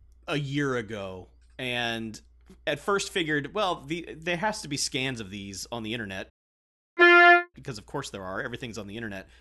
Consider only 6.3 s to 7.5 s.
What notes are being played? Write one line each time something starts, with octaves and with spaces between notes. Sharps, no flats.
F4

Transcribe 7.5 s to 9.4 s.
because of course there are. Everything's on the internet.